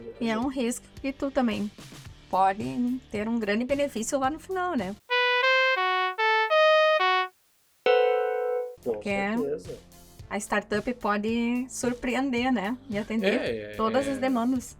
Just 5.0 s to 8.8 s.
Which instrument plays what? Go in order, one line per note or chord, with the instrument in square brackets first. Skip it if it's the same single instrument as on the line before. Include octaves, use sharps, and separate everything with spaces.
[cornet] B4
C5
F#4
A4
D#5
F#4
[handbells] A4 B4 C5 F#5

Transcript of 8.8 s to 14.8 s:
Porque com certeza. a startup pode surpreender, né? E atender é, é, todas as demandas.